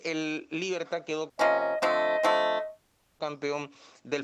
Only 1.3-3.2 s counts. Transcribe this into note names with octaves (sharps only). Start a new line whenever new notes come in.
C3 F3 A#3 C#4 D#5
D#5
D3 F3 A3 C4 D#5
D3 F3 A3 C4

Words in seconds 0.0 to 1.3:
el Libertad quedó